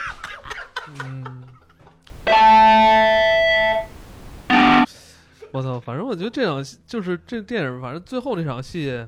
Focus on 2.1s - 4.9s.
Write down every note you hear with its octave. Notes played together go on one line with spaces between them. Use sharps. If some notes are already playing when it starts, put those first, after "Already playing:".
E5 A5
B3 D4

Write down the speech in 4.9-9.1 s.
我操，反正我觉得这场戏就是这电影，反正最后那场戏。